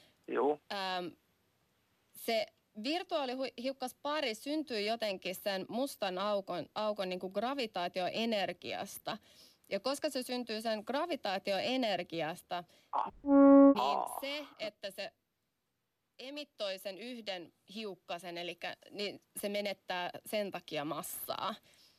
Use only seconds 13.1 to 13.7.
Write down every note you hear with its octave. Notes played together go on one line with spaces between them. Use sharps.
C#4